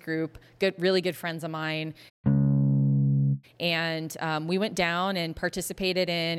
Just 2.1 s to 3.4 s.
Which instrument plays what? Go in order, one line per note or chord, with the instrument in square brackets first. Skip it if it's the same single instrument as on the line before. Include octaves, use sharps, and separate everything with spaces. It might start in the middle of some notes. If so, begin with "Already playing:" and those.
[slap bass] C#3 G#3 C#4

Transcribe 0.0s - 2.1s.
group, good, really good friends of mine,